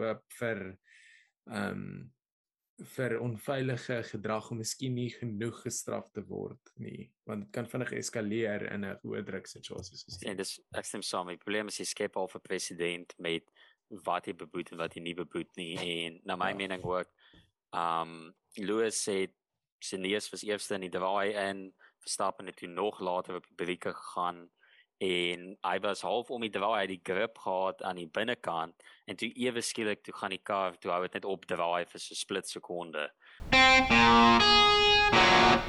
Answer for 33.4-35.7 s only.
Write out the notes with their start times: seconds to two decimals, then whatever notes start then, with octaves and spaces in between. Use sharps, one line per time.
33.53 C4
33.91 A#2
34.40 G#4
35.13 A#2 F#3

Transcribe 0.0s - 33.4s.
oop vir um, vir onveilige gedrag om miskien nie genoeg gestraf te word nie want dit kan vinnig eskaleer in 'n hoë druk situasie soos hier. Ja, dis ek stem saam. Die probleem is jy skep al vir president met wat hy beboet en wat hy nie beboet nie en na my ja. mening ook um Lewis sê Senius was eerste in die draai en Verstappen het toe nog later op die brieke gegaan en hy was half om die draai uit die grip gehad aan die binnekant en toe ewe skielik toe gaan die kar toe hou dit net op draai vir so 'n split sekonde